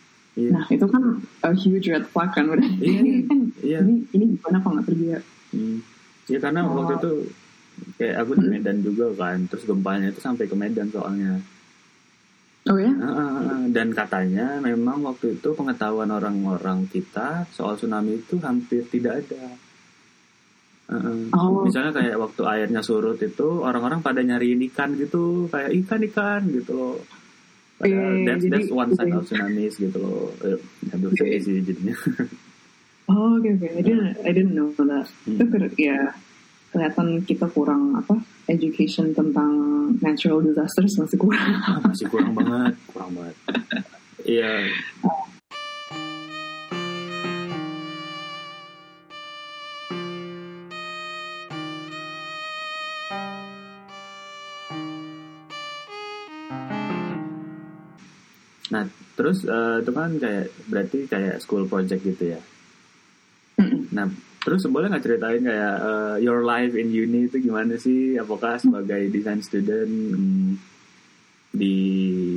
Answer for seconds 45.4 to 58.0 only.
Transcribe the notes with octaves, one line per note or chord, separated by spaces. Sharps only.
D5
D#3 D5
D#5
F3 D5
D#5
F3
D#3 D5
D5
F3
D#5
D#3 D5
D#5
G3
D5
D#3
D5
G#4
D#4
C3
G#3 D4
F3
D#3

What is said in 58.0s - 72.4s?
nah terus eh, itu kan kayak berarti kayak school project gitu ya. nah terus boleh nggak ceritain kayak eh, your life in uni itu gimana sih apakah sebagai design student hmm, di